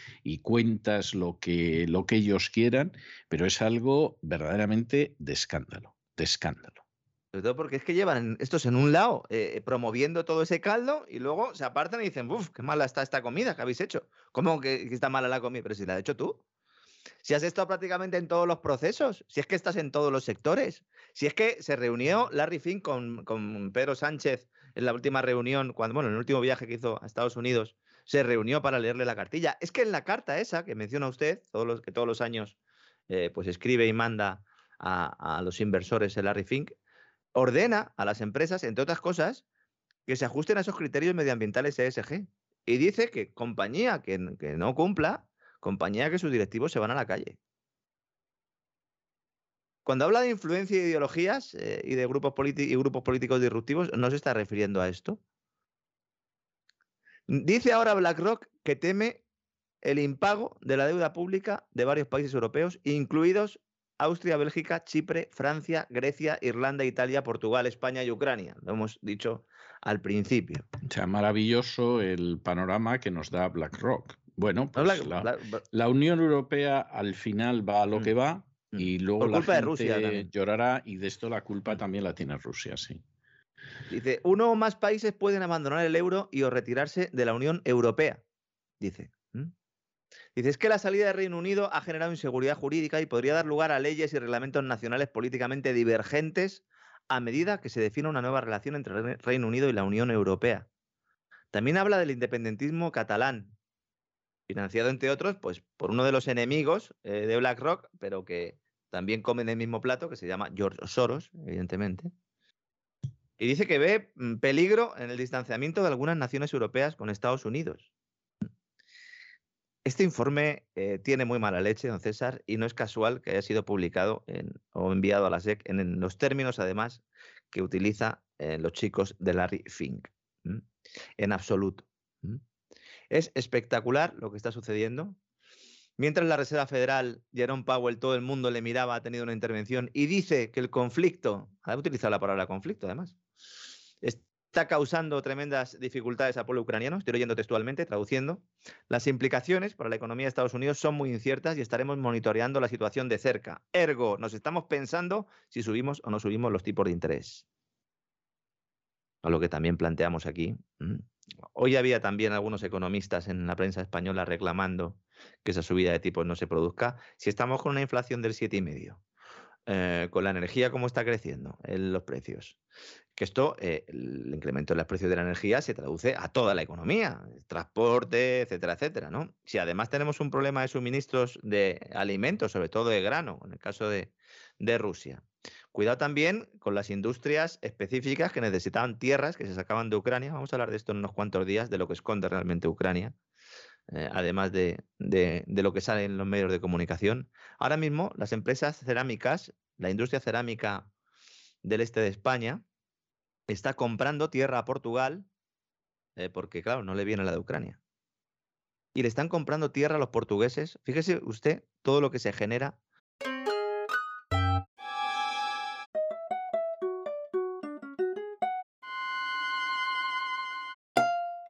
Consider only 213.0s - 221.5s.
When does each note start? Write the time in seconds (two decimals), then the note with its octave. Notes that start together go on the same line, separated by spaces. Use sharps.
213.21 C4 C#5
213.46 G#4 D#5 F6
213.89 D#6 E6 F#6
214.31 F#2 E5 G5
214.83 G5 G#5 D6 E6 G#6
215.95 D#5
216.11 E5
216.31 F#5
216.53 E5
216.82 F#4
217.06 D5
217.33 F#4
217.63 D4
217.82 C#4
217.99 F#4
218.16 G#4
218.42 F#5
218.87 C6 F#6
220.97 F5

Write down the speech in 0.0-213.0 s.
y cuentas lo que, lo que ellos quieran, pero es algo verdaderamente de escándalo, de escándalo. Sobre todo porque es que llevan estos en un lado eh, promoviendo todo ese caldo y luego se apartan y dicen, uff, qué mala está esta comida que habéis hecho. ¿Cómo que, está mala la comida? Pero si la has hecho tú. Si has estado prácticamente en todos los procesos, si es que estás en todos los sectores, si es que se reunió Larry Fink con, con Pedro Sánchez en la última reunión, cuando, bueno, en el último viaje que hizo a Estados Unidos, se reunió para leerle la cartilla. Es que en la carta esa que menciona usted, todos los, que todos los años eh, pues escribe y manda a, a los inversores el Larry Fink, ordena a las empresas, entre otras cosas, que se ajusten a esos criterios medioambientales ESG. Y dice que compañía que, no cumpla, compañía que sus directivos se van a la calle. Cuando habla de influencia y ideologías eh, y de y grupos políticos disruptivos, ¿no se está refiriendo a esto? Dice ahora BlackRock que teme el impago de la deuda pública de varios países europeos, incluidos Austria, Bélgica, Chipre, Francia, Grecia, Irlanda, Italia, Portugal, España y Ucrania. Lo hemos dicho al principio. O sea, maravilloso el panorama que nos da BlackRock. Bueno, pues la, Unión Europea al final va a lo mm. que va mm. y luego la culpa gente de Rusia llorará y de esto la culpa también la tiene Rusia, sí. Dice, uno o más países pueden abandonar el euro y o retirarse de la Unión Europea. Dice. Dice, es que la salida del Reino Unido ha generado inseguridad jurídica y podría dar lugar a leyes y reglamentos nacionales políticamente divergentes a medida que se define una nueva relación entre el Reino Unido y la Unión Europea. También habla del independentismo catalán, financiado entre otros pues, por uno de los enemigos eh, de BlackRock, pero que también come en el mismo plato, que se llama George Soros, evidentemente. Y dice que ve mm, peligro en el distanciamiento de algunas naciones europeas con Estados Unidos. Este informe eh, tiene muy mala leche, don César, y no es casual que haya sido publicado o enviado a la SEC en, los términos, además, que utiliza eh, los chicos de Larry Fink. En absoluto. Es espectacular lo que está sucediendo. Mientras la Reserva Federal, Jerome Powell, todo el mundo le miraba, ha tenido una intervención y dice que el conflicto, ha utilizado la palabra conflicto además, está causando tremendas dificultades al pueblo ucraniano, estoy leyendo textualmente, traduciendo. Las implicaciones para la economía de Estados Unidos son muy inciertas y estaremos monitoreando la situación de cerca. Ergo, nos estamos pensando si subimos o no subimos los tipos de interés. A lo que también planteamos aquí. Hoy había también algunos economistas en la prensa española reclamando que esa subida de tipos no se produzca. Si estamos con una inflación del 7,5, eh, con la energía como está creciendo en los precios, que esto, eh, el incremento en los precios de la energía se traduce a toda la economía, transporte, etcétera, etcétera, ¿no? Si además tenemos un problema de suministros de alimentos, sobre todo de grano, en el caso de, Rusia. Cuidado también con las industrias específicas que necesitaban tierras que se sacaban de Ucrania. Vamos a hablar de esto en unos cuantos días, de lo que esconde realmente Ucrania, eh, además de, lo que sale en los medios de comunicación. Ahora mismo, las empresas cerámicas, la industria cerámica del este de España, está comprando tierra a Portugal, eh, porque claro, no le viene la de Ucrania. Y le están comprando tierra a los portugueses. Fíjese usted todo lo que se genera.